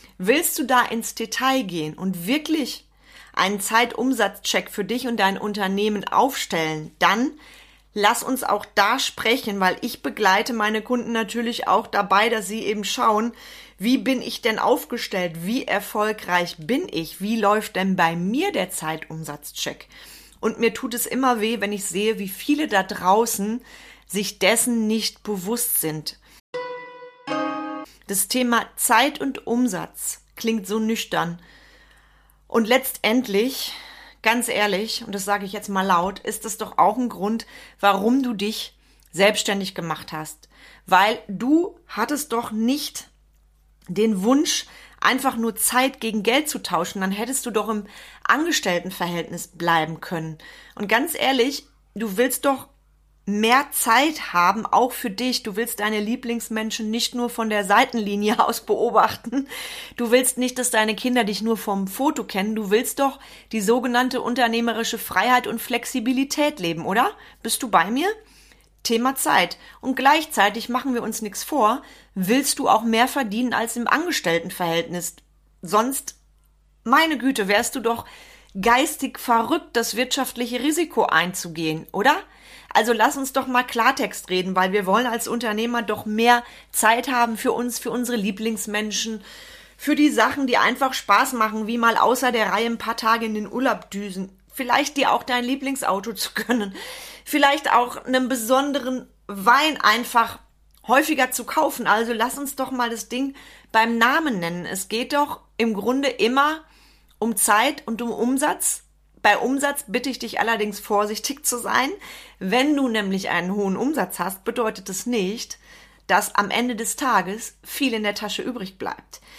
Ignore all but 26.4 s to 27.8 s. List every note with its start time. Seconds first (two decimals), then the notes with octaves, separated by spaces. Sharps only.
26.54 B4
27.27 C#4 D#4 C5 D#5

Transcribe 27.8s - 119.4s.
Das Thema Zeit und Umsatz klingt so nüchtern. Und letztendlich, ganz ehrlich, und das sage ich jetzt mal laut, ist es doch auch ein Grund, warum du dich selbstständig gemacht hast. Weil du hattest doch nicht den Wunsch, einfach nur Zeit gegen Geld zu tauschen, dann hättest du doch im Angestelltenverhältnis bleiben können. Und ganz ehrlich, du willst doch mehr Zeit haben, auch für dich. Du willst deine Lieblingsmenschen nicht nur von der Seitenlinie aus beobachten. Du willst nicht, dass deine Kinder dich nur vom Foto kennen. Du willst doch die sogenannte unternehmerische Freiheit und Flexibilität leben, oder? Bist du bei mir? Thema Zeit. Und gleichzeitig machen wir uns nichts vor, willst du auch mehr verdienen als im Angestelltenverhältnis. Sonst, meine Güte, wärst du doch geistig verrückt, das wirtschaftliche Risiko einzugehen, oder? Also lass uns doch mal Klartext reden, weil wir wollen als Unternehmer doch mehr Zeit haben für uns, für unsere Lieblingsmenschen, für die Sachen, die einfach Spaß machen, wie mal außer der Reihe ein paar Tage in den Urlaub düsen. Vielleicht dir auch dein Lieblingsauto zu gönnen. Vielleicht auch einen besonderen Wein einfach häufiger zu kaufen. Also lass uns doch mal das Ding beim Namen nennen. Es geht doch im Grunde immer um Zeit und um Umsatz bei Umsatz bitte ich dich allerdings vorsichtig zu sein. Wenn du nämlich einen hohen Umsatz hast, bedeutet es nicht, dass am Ende des Tages viel in der Tasche übrig bleibt.